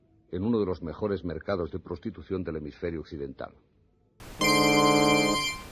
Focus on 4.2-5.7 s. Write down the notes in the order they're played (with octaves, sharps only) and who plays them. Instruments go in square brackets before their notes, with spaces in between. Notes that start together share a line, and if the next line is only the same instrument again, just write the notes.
[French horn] D3 [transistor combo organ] G#3 D#4 C5 [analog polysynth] C6 D7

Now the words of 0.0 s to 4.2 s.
en uno de los mejores mercados de prostitución del hemisferio occidental.